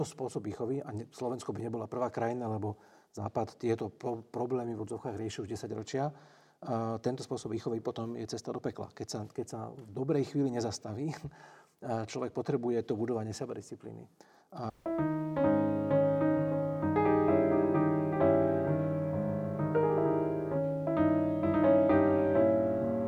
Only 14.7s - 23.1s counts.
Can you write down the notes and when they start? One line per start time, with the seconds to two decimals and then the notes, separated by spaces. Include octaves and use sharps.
14.86 E4
14.98 D#3 D#4
15.36 C#4
15.44 G#2 D#4
15.90 D#3 C#4
16.21 D#4
16.36 D#3
16.51 C#4
16.82 G2 D#4
16.96 G#4
17.05 D#4 G4
17.28 G2 C#4 E4
17.52 D#4 G4
17.64 E4
17.74 D#3 D#4 G4
18.12 G4
18.20 G2 C#4 E4
18.67 D#3
19.13 G#2
19.59 D#3 D#4
19.75 A#4
19.83 G#4
19.90 G4
19.98 E4
20.05 D#3 D#4
20.51 D#3 C#4
20.87 E4
20.97 G2 D#4
21.43 G2 E4
21.54 D#4
21.63 C#4 E4
21.89 G2 D#4 G4
22.35 A#2 C#4 E4
22.81 A#2